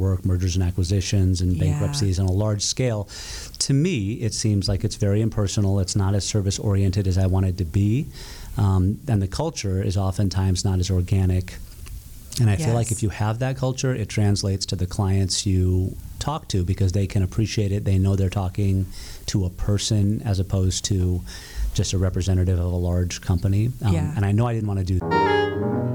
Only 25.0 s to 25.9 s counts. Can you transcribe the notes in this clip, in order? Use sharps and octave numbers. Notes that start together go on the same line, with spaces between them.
E2
G2 A#4
G#4
G#2
A#2
B2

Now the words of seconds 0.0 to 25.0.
work, mergers and acquisitions, and Yeah. bankruptcies on a large scale. To me, it seems like it's very impersonal. It's not as service oriented as I want it to be. Um, and the culture is oftentimes not as organic. And I feel like if you have that culture, it translates to the clients you talk to because they can appreciate it. They know they're talking to a person as opposed to just a representative of a large company. Um, Yeah. And I know I didn't want to do